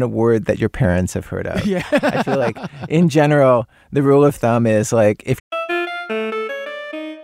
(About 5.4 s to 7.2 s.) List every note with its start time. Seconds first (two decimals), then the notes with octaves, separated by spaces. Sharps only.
5.52 E5
5.69 F4
5.87 F5
6.10 A3
6.32 A4
6.49 C#5
6.66 D5
6.93 D#4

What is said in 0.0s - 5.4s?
award that your parents have heard of. Yeah. I feel like in general, the rule of thumb is like if